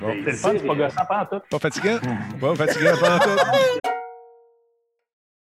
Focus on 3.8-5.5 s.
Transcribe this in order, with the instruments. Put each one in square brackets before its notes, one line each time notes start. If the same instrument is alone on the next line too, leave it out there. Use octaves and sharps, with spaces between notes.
[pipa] A#4 F5 F#5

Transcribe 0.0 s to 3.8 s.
Bon. C'est le fun, c'est pas gossant, pas en tout. Pas fatigant? Pas fatigant, pas en tout.